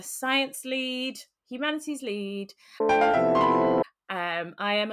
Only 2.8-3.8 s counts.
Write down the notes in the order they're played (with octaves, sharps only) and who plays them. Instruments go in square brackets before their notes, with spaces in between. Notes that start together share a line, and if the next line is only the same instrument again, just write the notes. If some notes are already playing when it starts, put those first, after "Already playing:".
Already playing: [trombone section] A3 D4 A4 C5
[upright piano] G5
F5
[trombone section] C3 F3 B3 E4 A4 [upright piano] E5
[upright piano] C6
B5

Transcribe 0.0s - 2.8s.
science lead, humanities lead.